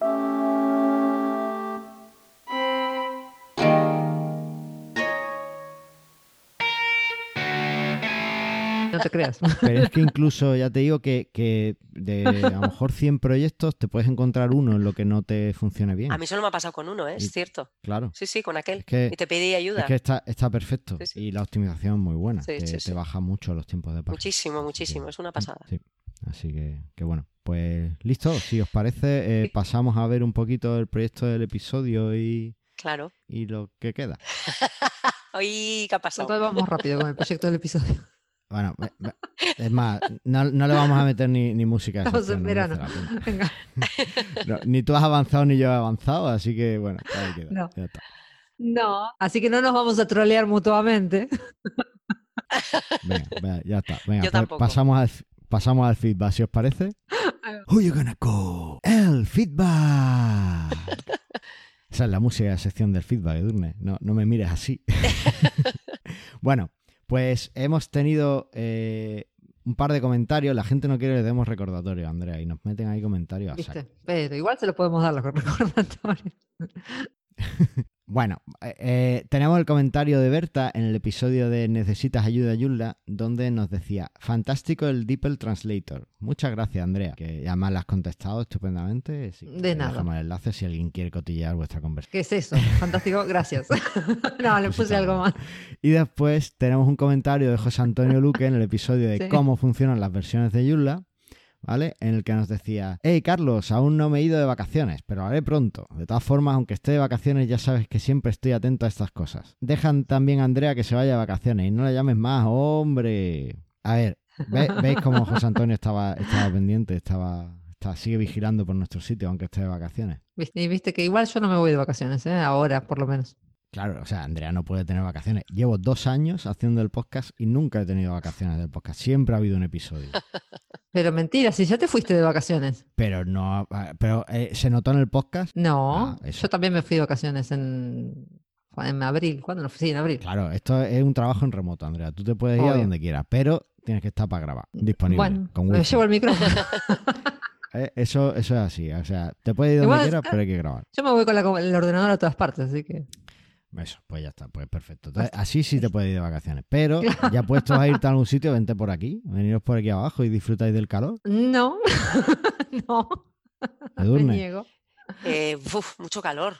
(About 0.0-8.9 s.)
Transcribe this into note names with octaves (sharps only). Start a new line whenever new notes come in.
A3 C#4 G4 E5
C4 B5
D#3 G3 A#3 G#4
C#5 D#5 G#5 A#5
A#4
D2 F#4
A3 G#5